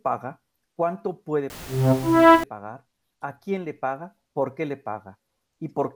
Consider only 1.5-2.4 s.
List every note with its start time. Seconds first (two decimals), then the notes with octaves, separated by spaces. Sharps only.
1.70 C3
2.04 E4